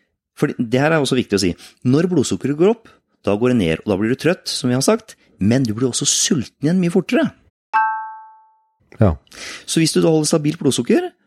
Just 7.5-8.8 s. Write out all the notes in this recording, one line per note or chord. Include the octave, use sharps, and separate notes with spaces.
A5 C#6 E6 G6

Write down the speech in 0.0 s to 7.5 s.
for Det her er også viktig å si. Når blodsukkeret går opp, da går det ned, og da blir du trøtt, som vi har sagt, men du blir også sulten igjen mye fortere.